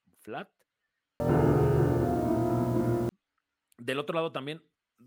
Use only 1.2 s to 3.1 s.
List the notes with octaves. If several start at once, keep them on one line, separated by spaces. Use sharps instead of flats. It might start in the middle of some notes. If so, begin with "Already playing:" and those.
Already playing: E1 D5
D2 D3 F3 G#4
E1 F#4
D2 D3 F3
B1 F4
D#4
A#2 F3 E4
B1
A#2 F3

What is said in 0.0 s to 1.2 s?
flat.